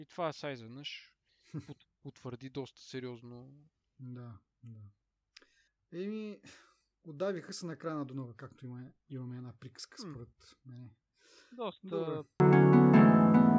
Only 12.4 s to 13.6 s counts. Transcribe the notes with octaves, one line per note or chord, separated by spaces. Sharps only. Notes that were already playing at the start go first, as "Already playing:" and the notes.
Already playing: E2 D3 F#3 E4 F#4 G#4
C#4
B3
G#2 E3 A3
B3